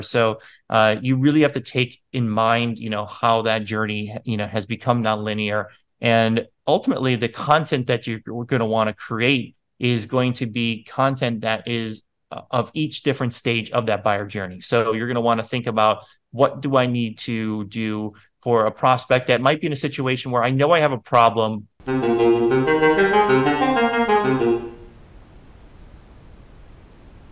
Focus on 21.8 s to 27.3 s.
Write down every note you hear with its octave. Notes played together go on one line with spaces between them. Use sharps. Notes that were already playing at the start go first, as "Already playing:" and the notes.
C3
A#2
A#2
A#2
C3
D#3
D#3
G3
G#3
C3
D3
C4
A#3
A#3
G#3
C3
A#2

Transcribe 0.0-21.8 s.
So uh, you really have to take in mind you know how that journey you know has become nonlinear. And ultimately the content that you're going to want to create is going to be content that is uh, of each different stage of that buyer journey. So you're going to want to think about what do i need to do for a prospect that might be in a situation where I know I have a problem,